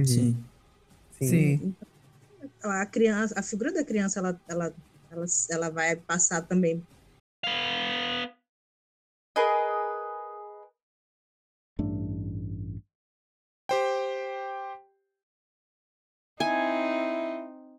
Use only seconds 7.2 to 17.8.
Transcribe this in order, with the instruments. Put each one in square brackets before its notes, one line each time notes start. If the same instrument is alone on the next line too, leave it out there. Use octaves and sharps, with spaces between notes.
[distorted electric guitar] B3 F5
[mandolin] G#4 A#4 B4 D#5
[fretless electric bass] A1 G2 A3 D4
[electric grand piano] G4 C5 G5
[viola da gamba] C4 D#4 [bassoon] E4 [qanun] G#5